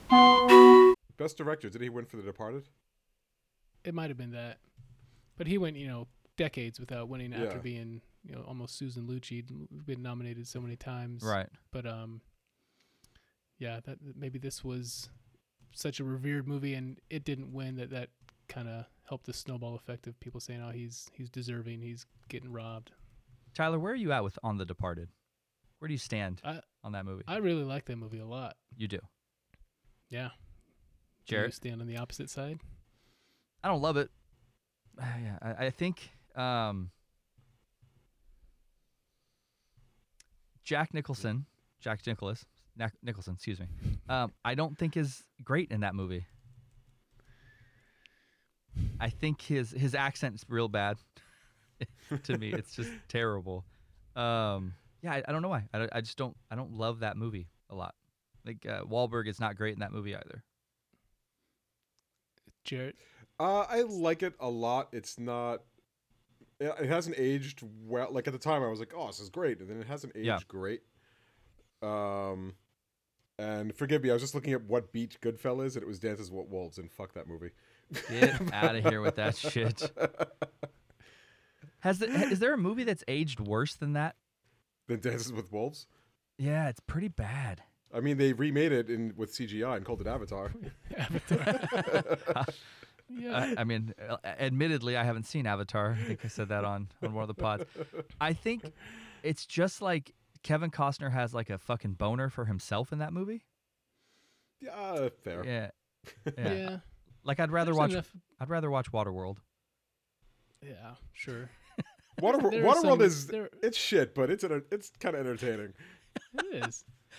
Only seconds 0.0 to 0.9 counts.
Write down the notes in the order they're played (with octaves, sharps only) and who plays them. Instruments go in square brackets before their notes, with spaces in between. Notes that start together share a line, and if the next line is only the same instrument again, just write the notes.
[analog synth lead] B3 [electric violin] C6
[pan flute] F#4 [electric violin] B5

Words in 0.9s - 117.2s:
best director. Did he win for The Departed? it might have been that, but he went you know decades without winning after being you know almost Susan Lucci, been nominated so many times. Right. but um yeah that maybe this was such a revered movie and it didn't win that that kind of helped the snowball effect of people saying oh he's he's deserving he's getting robbed Tyler, where are you at with On the Departed? Where do you stand i on that movie? i really like that movie a lot you do. yeah Do you Jarrett? stand on the opposite side I don't love it. Yeah, I, I think um, Jack Nicholson, Jack Nicholas, Nic- Nicholson, excuse me. Um, I don't think is great in that movie. I think his his accent is real bad. to me, it's just terrible. Um, yeah, I, I don't know why. I, I just don't. I don't love that movie a lot. Like uh, Wahlberg is not great in that movie either. Jarrett Uh, I like it a lot. It's not. It it hasn't aged well. Like at the time, I was like, "Oh, this is great," and then it hasn't aged Yeah. great. Um, and forgive me, I was just looking at what beat Goodfellas, and it was Dances with Wolves, and fuck that movie. Get out of here with that shit. Has the, is there a movie that's aged worse than that? Than Dances with Wolves. Yeah, it's pretty bad. I mean, they remade it in with CGI and called it Avatar. Avatar. yeah I, I mean, uh, admittedly, I haven't seen Avatar. I think I said that on on one of the pods. I think it's just like Kevin Costner has like a fucking boner for himself in that movie. yeah, fair. Yeah, yeah, yeah. Like I'd rather There's watch. enough- I'd rather watch Waterworld. yeah sure Water, Waterworld some- is there- it's shit, but it's enter- it's kind of entertaining. it is